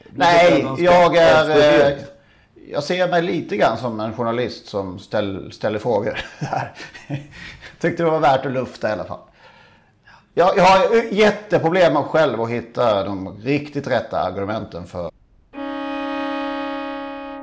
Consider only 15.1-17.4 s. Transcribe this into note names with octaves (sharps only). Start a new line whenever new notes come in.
C#4 D#4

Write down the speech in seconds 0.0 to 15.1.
Nej, jag är... Eh, jag ser mig lite grann som en journalist som ställ, ställer frågor. Tyckte det var värt att lufta i alla fall. Jag, jag har jätteproblem med själv att hitta de riktigt rätta argumenten för...